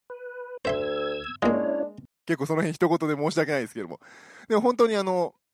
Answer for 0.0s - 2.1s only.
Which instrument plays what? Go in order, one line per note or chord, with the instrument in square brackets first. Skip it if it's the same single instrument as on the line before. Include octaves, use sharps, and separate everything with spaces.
[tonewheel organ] B4
[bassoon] D2 [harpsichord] C5 E5 C6 [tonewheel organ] E6 G#6
[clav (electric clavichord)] G#3 [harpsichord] A#3 F4 [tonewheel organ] C#4 E4 C#5 [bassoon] D4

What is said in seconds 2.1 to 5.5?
結構その辺一言で申し訳ないですけども。でも本当にあの、